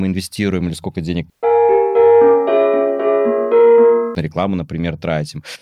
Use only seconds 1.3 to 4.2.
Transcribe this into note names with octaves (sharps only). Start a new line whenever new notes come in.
A#4 F5 G#5
G4
A#4 F5 G#5
C#4
F4 G#4 C#5 E5
C#4
F4 G#4 C#5 E5
A#3
F4 A#4
A#3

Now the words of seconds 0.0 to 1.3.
мы инвестируем или сколько денег